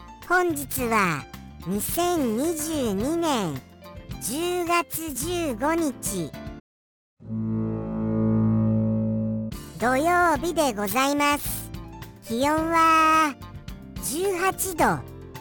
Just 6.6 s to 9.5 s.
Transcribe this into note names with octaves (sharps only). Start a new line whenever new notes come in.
A1 A2